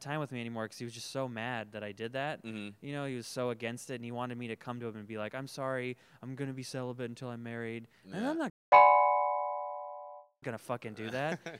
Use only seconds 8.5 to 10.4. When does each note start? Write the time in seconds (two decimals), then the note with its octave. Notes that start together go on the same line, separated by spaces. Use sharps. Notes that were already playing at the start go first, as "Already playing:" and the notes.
8.72 D5 F#5 G#5 B5 C6 C#7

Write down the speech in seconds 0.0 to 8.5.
time with me anymore because he was just so mad that I did that. Mhm. You know, he was so against it, and he wanted me to come to him and be like, "I'm sorry, I'm gonna be celibate until I'm married," and I'm not